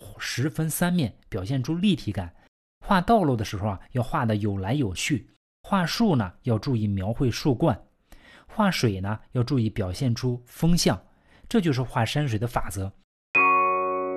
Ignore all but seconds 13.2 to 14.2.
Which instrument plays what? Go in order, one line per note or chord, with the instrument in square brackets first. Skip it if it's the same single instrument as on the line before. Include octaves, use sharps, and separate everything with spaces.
[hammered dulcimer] F#2 C#6 [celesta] D#7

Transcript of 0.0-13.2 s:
十分三面，表现出立体感。画道路的时候啊，要画的有来有序。画树呢，要注意描绘树冠。画水呢，要注意表现出风向。这就是画山水的法则。